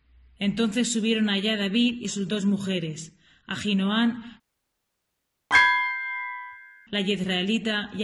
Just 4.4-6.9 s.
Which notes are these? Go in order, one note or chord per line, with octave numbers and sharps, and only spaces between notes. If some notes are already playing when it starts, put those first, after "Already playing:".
B5 G6 G#6 C7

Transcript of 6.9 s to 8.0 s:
la Yezraelita, y